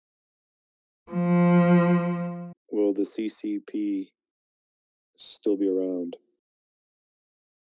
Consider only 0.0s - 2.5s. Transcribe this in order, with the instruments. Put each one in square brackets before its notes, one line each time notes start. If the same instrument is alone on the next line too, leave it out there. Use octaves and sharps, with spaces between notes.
[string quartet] F3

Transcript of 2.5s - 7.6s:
will the ccp still be around